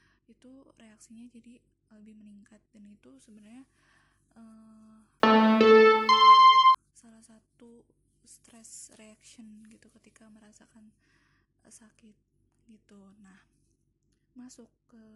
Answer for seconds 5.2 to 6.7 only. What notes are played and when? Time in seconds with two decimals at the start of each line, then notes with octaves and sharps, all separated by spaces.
5.23 A3
5.61 A4
6.09 C6